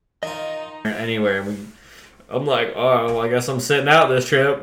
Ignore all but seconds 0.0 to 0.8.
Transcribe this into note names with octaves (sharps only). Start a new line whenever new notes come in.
D#3 D#4 F4 D#5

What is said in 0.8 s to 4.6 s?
anywhere. We, I'm like, oh, well, I guess I'm sitting out this trip.